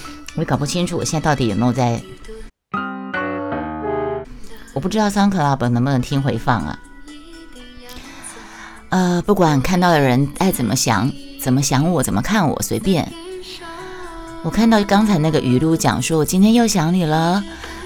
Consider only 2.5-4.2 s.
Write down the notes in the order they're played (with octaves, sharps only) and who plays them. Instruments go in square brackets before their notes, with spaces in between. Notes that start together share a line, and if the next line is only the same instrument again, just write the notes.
[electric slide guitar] G3 C4 [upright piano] D#6 F6
[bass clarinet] G2 [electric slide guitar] F#3 D4 F#4 [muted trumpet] C#5 [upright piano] C#6 F#6
[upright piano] D#2 [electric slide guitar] D#4
[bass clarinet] C3 [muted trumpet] G#4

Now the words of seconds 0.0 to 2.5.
我也搞不清楚我现在到底有没有在。